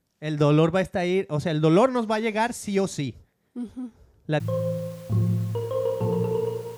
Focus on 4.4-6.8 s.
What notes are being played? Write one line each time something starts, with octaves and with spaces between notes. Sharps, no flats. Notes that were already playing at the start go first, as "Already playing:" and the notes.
Already playing: A2 E3
C5
A2 F3
A#4
C5
A#4
A#2 F3 A4
A#4
A4
A#4
A#4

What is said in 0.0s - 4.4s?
El dolor va a estar ahí, o sea, el dolor nos va a llegar sí o sí. La